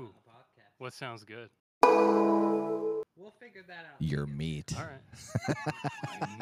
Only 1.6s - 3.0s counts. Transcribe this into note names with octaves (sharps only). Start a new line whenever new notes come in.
D3 G#3 E4 A4 B4